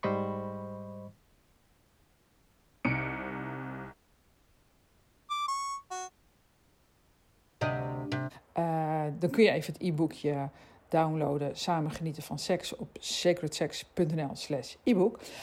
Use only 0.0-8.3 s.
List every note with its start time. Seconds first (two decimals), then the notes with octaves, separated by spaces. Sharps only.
0.03 G#2 G3 C5 D#5 B5 C#6
2.85 C2 C3 D#4 C#7 D7
5.30 D6
5.48 C#6
5.91 F#4
7.61 D2 C3 D#5
8.12 C3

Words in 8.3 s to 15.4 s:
uh, dan kun je even het e-boekje downloaden, samen genieten van seks op sacredsex.nl slash e-book.